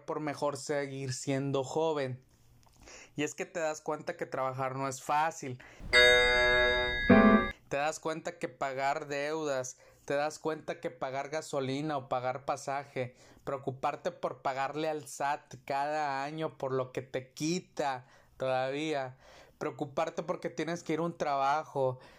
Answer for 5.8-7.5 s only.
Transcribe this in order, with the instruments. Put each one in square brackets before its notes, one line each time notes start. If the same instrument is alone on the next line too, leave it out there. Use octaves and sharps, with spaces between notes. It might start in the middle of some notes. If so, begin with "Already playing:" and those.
[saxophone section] B2 [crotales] G#6 B6 C7
[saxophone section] F#2 F#3 G4 [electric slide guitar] G#3 A3 B3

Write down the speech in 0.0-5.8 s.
por mejor seguir siendo joven. Y es que te das cuenta que trabajar no es fácil,